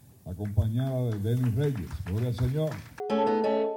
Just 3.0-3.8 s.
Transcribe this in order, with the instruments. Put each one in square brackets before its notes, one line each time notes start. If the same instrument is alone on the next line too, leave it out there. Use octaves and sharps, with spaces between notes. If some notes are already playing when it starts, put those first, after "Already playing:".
Already playing: [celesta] G#4 F#5
[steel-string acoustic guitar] A3 C#4
[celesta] A5
[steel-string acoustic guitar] B3 D#4
[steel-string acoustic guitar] A3 C#4 [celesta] D#5